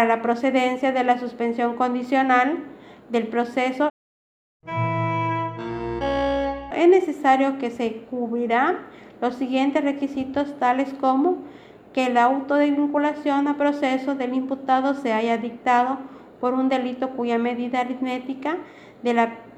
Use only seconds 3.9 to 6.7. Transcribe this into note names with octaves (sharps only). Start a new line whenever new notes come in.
A#2 E3 E4
B1 A#2
C#4